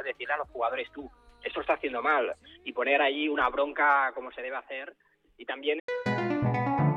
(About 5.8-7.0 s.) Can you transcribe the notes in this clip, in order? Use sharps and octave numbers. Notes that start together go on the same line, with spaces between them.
B4
B2 G#3 B3 B4
F4
D4
B2 G#3 B3
B3
C#4
D3 F3 A3 B3